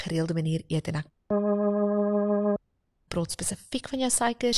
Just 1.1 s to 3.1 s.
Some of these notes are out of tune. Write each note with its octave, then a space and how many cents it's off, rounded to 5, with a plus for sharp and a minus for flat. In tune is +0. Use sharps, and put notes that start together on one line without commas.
G#3 -15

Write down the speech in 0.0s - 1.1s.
gereelde manier eet en ek